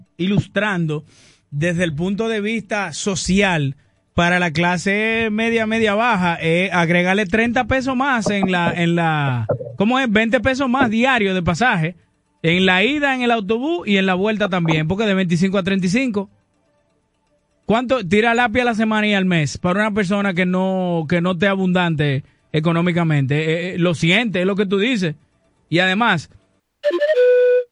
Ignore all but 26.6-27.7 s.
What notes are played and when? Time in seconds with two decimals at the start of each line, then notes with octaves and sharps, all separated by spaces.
26.84 D5
26.92 F4
27.00 D5
27.07 D#5
27.15 B4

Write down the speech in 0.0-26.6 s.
ilustrando desde el punto de vista social para la clase media, media baja, eh, agregarle 30 pesos más en la, en la, ¿cómo es? 20 pesos más diario de pasaje en la ida en el autobús y en la vuelta también, porque de 25 a 35. ¿Cuánto tira lápiz a la semana y al mes para una persona que no, que no esté abundante económicamente? Eh, eh, lo siente, es lo que tú dices. Y además,